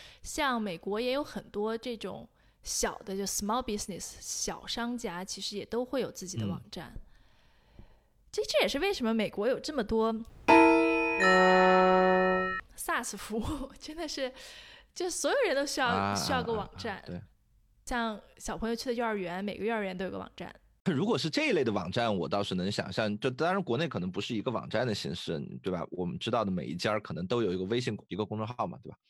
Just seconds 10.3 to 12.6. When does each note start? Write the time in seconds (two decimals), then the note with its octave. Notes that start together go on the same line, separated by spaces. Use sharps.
10.48 E4 A#4 A5 D#7
11.20 F#3 E6 A6 A#6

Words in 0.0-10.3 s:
像美国也有很多这种 小的就 small business 小商家，其实也都会有自己的网站。这这也是为什么美国有这么多